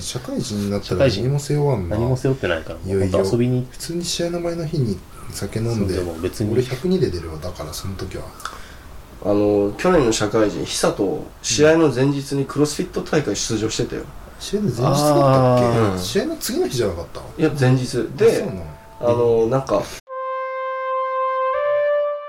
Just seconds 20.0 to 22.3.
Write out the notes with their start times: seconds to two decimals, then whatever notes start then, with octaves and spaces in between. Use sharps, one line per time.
20.10 C5
21.54 D5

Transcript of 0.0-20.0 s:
社会人になったら社会人何も背負わんな。何も背負ってないからもいうよいよ遊びに普通に試合の前の日に 酒飲んで、そうでも別に俺102で出るわ、だからその時は。あの、去年の社会人、久と試合の前日にクロスフィット大会出場してたよ。試合の前日だったっけ、試合の次の日じゃなかった？いや、前日。で、あの、なんか、